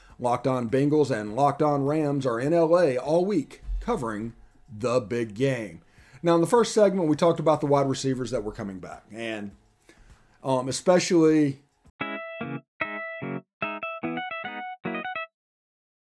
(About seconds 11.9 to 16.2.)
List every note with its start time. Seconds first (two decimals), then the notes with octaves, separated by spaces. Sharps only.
12.01 G#3 C#4 E4 E5
12.41 C#3 E3 A#3
12.81 G#3 D#4 E5
13.22 C#3 F#3 A#3
13.62 G#3 D#4 E5
13.83 E5
14.03 E3 B3 E4
14.17 F#5
14.31 E5
14.44 G#3 B3 D#4 F#5
14.85 F#3 A#3 E4
14.95 D#5
15.05 F#5
15.16 E5